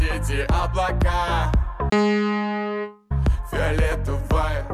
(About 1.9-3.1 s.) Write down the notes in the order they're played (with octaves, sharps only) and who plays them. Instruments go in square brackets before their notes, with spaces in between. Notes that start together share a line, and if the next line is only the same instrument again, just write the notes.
[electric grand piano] G#3